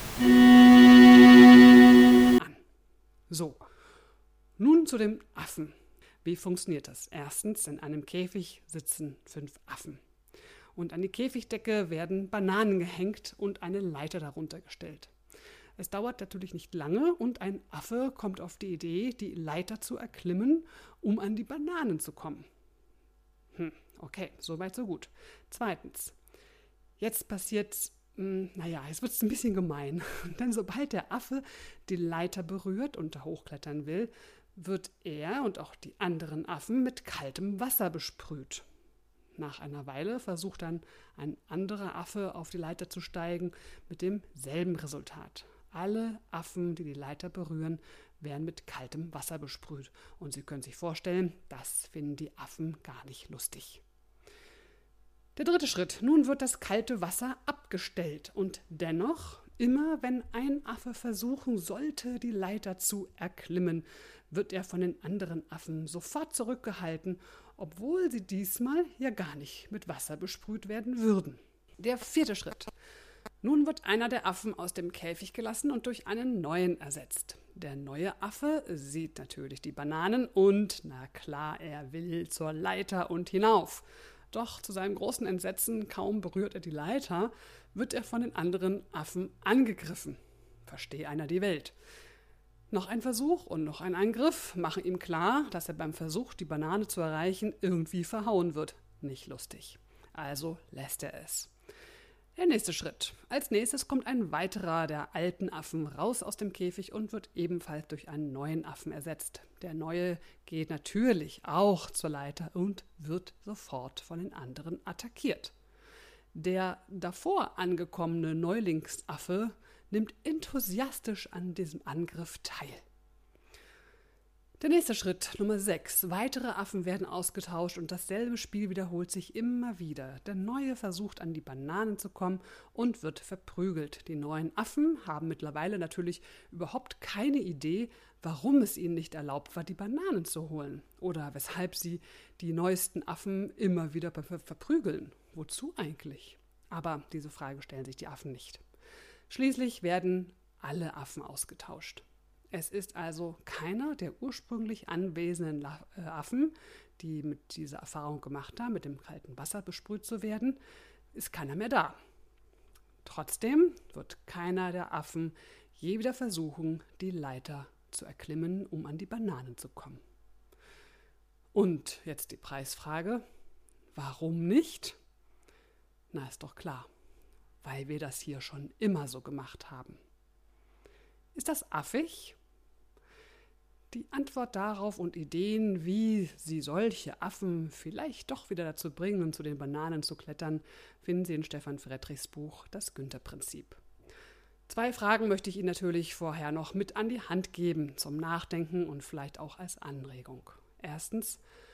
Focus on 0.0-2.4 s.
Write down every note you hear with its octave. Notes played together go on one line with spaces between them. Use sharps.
B3 F#4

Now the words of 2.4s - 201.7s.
an. So, nun zu dem Affen. Wie funktioniert das? Erstens, in einem Käfig sitzen fünf Affen und an die Käfigdecke werden Bananen gehängt und eine Leiter darunter gestellt. Es dauert natürlich nicht lange und ein Affe kommt auf die Idee, die Leiter zu erklimmen, um an die Bananen zu kommen. Hm, okay, soweit so gut. Zweitens, jetzt passiert, hm, naja, jetzt wird es ein bisschen gemein, denn sobald der Affe die Leiter berührt und hochklettern will, wird er und auch die anderen Affen mit kaltem Wasser besprüht. Nach einer Weile versucht dann ein anderer Affe auf die Leiter zu steigen, mit demselben Resultat. Alle Affen, die die Leiter berühren, werden mit kaltem Wasser besprüht. Und Sie können sich vorstellen, das finden die Affen gar nicht lustig. Der dritte Schritt. Nun wird das kalte Wasser abgestellt. Und dennoch Immer wenn ein Affe versuchen sollte, die Leiter zu erklimmen, wird er von den anderen Affen sofort zurückgehalten, obwohl sie diesmal ja gar nicht mit Wasser besprüht werden würden. Der vierte Schritt. Nun wird einer der Affen aus dem Käfig gelassen und durch einen neuen ersetzt. Der neue Affe sieht natürlich die Bananen und, na klar, er will zur Leiter und hinauf. Doch zu seinem großen Entsetzen, kaum berührt er die Leiter, wird er von den anderen Affen angegriffen. Verstehe einer die Welt. Noch ein Versuch und noch ein Angriff machen ihm klar, dass er beim Versuch, die Banane zu erreichen, irgendwie verhauen wird. Nicht lustig. Also lässt er es. Der nächste Schritt. Als nächstes kommt ein weiterer der alten Affen raus aus dem Käfig und wird ebenfalls durch einen neuen Affen ersetzt. Der neue geht natürlich auch zur Leiter und wird sofort von den anderen attackiert. Der davor angekommene Neulingsaffe nimmt enthusiastisch an diesem Angriff teil. Der nächste Schritt, Nummer 6. Weitere Affen werden ausgetauscht und dasselbe Spiel wiederholt sich immer wieder. Der Neue versucht an die Bananen zu kommen und wird verprügelt. Die neuen Affen haben mittlerweile natürlich überhaupt keine Idee, warum es ihnen nicht erlaubt war, die Bananen zu holen. Oder weshalb sie die neuesten Affen immer wieder verprügeln. Wozu eigentlich? Aber diese Frage stellen sich die Affen nicht. Schließlich werden alle Affen ausgetauscht. Es ist also keiner der ursprünglich anwesenden äh, Affen, die mit dieser Erfahrung gemacht haben, mit dem kalten Wasser besprüht zu werden, ist keiner mehr da. Trotzdem wird keiner der Affen je wieder versuchen, die Leiter zu erklimmen, um an die Bananen zu kommen. Und jetzt die Preisfrage, warum nicht? Na, ist doch klar, weil wir das hier schon immer so gemacht haben. Ist das affig? Die Antwort darauf und Ideen, wie Sie solche Affen vielleicht doch wieder dazu bringen, zu den Bananen zu klettern, finden Sie in Stefan Friedrichs Buch Das Günther-Prinzip. Zwei Fragen möchte ich Ihnen natürlich vorher noch mit an die Hand geben, zum Nachdenken und vielleicht auch als Anregung. Erstens,